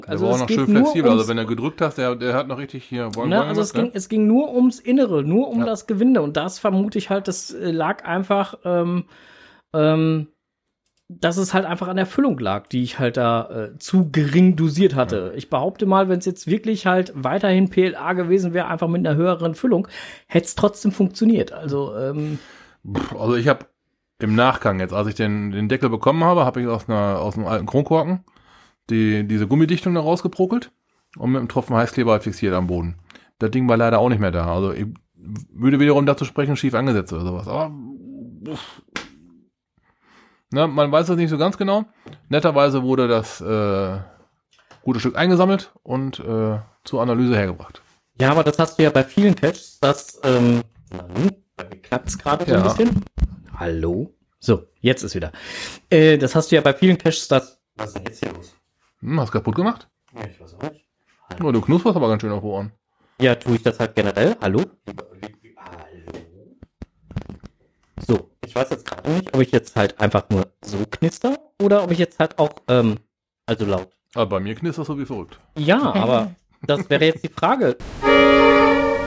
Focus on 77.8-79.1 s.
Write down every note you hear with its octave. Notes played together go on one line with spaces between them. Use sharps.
C#4 G#4 A#4 D5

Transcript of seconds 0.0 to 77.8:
Also Also war auch noch schön flexibel. Also wenn er gedrückt hast, der, der hat noch richtig hier Boing, Ne, also es ging, es ging nur ums Innere, nur um Ja. das Gewinde. Und das vermute ich halt, das äh, lag einfach, ähm, ähm, dass es halt einfach an der Füllung lag, die ich halt da äh, zu gering dosiert hatte. Ich behaupte mal, wenn es jetzt wirklich halt weiterhin PLA gewesen wäre, einfach mit einer höheren Füllung, hätte es trotzdem funktioniert. Also, ähm, Also ich habe im Nachgang jetzt, als ich den, den Deckel bekommen habe, habe ich aus, einer, aus einem alten Kronkorken die, diese Gummidichtung da rausgeprokelt und mit einem Tropfen Heißkleber halt fixiert am Boden. Das Ding war leider auch nicht mehr da. Also ich würde wiederum dazu sprechen, schief angesetzt oder sowas. Aber pff. Na, man weiß es nicht so ganz genau. Netterweise wurde das äh, gute Stück eingesammelt und äh, zur Analyse hergebracht. ja, aber das hast du ja bei vielen Tests, dass, ähm, klappt es gerade so ein Ja. bisschen. Hallo? So, jetzt ist wieder. Äh, das hast du ja bei vielen Tests, dass. Was ist denn jetzt hier los? Hm, hast du kaputt gemacht? Ja, ich weiß auch nicht. Oh, du knusperst aber ganz schön auf Ohren. Ja, tue ich das halt generell. Hallo? Hallo? So, ich weiß jetzt gerade nicht, ob ich jetzt halt einfach nur so knister oder ob ich jetzt halt auch, ähm, also laut. Aber bei mir knistert so wie verrückt. Ja, aber das wäre jetzt die Frage.